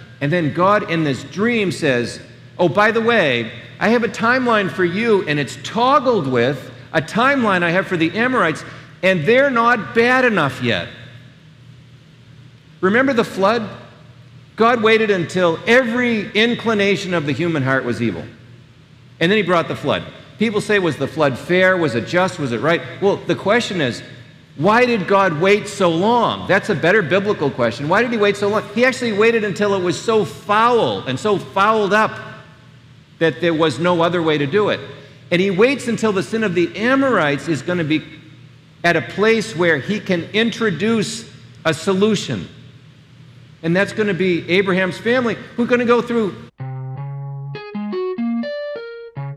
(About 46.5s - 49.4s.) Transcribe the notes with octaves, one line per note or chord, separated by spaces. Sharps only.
C3
C#3
G#4
G#3
F#4
A#3
D5
A#4
C#3